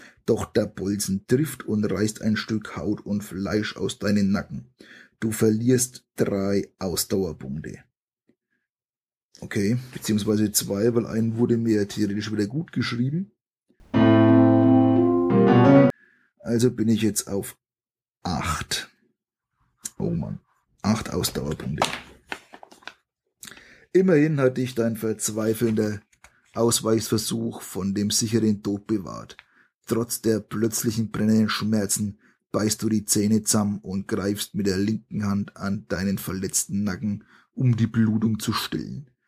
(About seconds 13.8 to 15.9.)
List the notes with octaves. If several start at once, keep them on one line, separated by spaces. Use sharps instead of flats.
A2 A3 C4
C4
C4
F4
A#2 G3 A#3
B2 B3
A#2 C#3 C#4
B3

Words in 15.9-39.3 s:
Also bin ich jetzt auf acht. Oh Mann, acht Ausdauerpunkte. Immerhin hat dich dein verzweifelnder Ausweichsversuch von dem sicheren Tod bewahrt. Trotz der plötzlichen brennenden Schmerzen beißt du die Zähne zusammen und greifst mit der linken Hand an deinen verletzten Nacken, um die Blutung zu stillen.